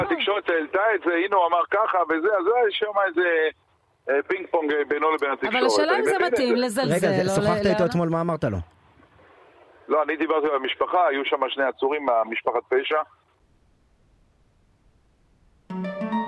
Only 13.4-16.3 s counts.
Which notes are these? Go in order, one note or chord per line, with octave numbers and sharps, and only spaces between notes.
F#3
D5
A3
A#5